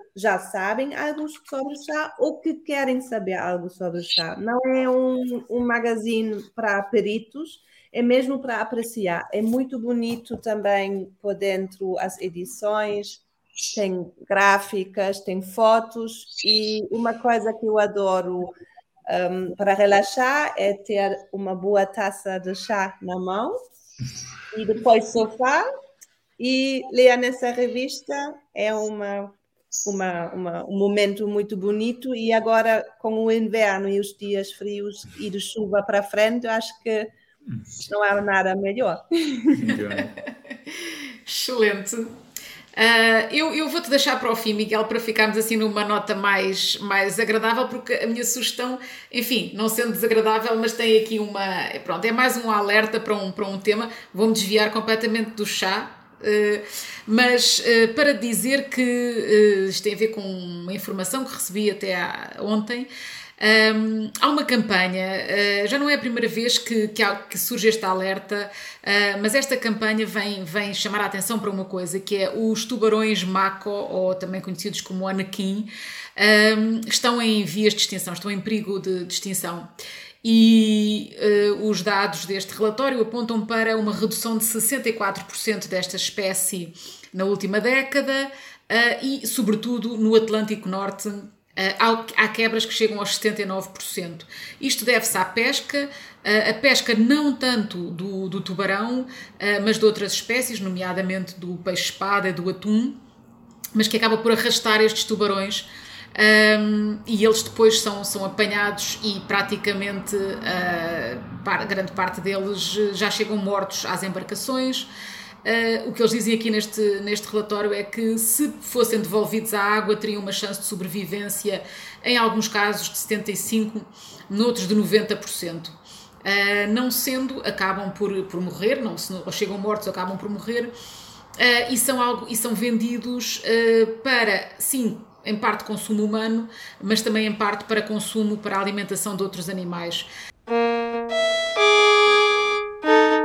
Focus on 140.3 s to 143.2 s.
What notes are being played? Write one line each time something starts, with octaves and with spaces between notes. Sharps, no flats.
A#3
E5
G#4 D6
D#4 A4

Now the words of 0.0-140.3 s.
já sabem algo sobre chá ou que querem saber algo sobre chá. Não é um, um magazine para peritos, é mesmo para apreciar. É muito bonito também por dentro as edições, tem gráficas, tem fotos e uma coisa que eu adoro um, para relaxar é ter uma boa taça de chá na mão e depois sofá e ler nessa revista é uma, uma, uma, um momento muito bonito e agora com o inverno e os dias frios e de chuva para frente, eu acho que não há nada melhor. Excelente. Uh, eu, eu vou-te deixar para o fim, Miguel, para ficarmos assim numa nota mais, mais agradável, porque a minha sugestão, enfim, não sendo desagradável, mas tem aqui uma. Pronto, é mais um alerta para um, para um tema. Vou-me desviar completamente do chá, Uh, mas uh, para dizer que uh, isto tem a ver com uma informação que recebi até ontem, um, há uma campanha, uh, já não é a primeira vez que, que, há, que surge este alerta, uh, mas esta campanha vem, vem chamar a atenção para uma coisa que é os tubarões Mako, ou também conhecidos como Anakin, um, estão em vias de extinção, estão em perigo de, de extinção. E uh, os dados deste relatório apontam para uma redução de 64% desta espécie na última década e, sobretudo, no Atlântico Norte eh, há quebras que chegam aos 79%. Isto deve-se à pesca, a pesca não tanto do, do tubarão, mas de outras espécies, nomeadamente do peixe-espada do atum, mas que acaba por arrastar estes tubarões um, e eles depois são, são apanhados e praticamente uh, grande parte deles já chegam mortos às embarcações. Uh, o que eles dizem aqui neste, neste relatório é que se fossem devolvidos à água teriam uma chance de sobrevivência, em alguns casos de 75%, noutros de 90%. Uh, eh, não sendo, acabam por, por morrer, não, se não, chegam mortos, acabam por morrer, uh, e, são algo, e são vendidos para, sim, em parte consumo humano, mas também em parte para consumo para a alimentação de outros animais.